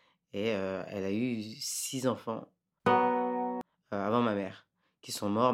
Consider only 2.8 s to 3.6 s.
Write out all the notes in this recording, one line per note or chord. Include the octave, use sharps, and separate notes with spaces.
F#3 B3